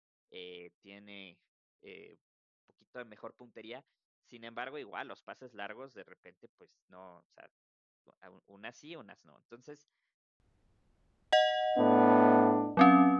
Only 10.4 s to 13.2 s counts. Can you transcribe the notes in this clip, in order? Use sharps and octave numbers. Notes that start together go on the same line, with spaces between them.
D#5 F#5
A2 B3 D4
F#3 C4 C#4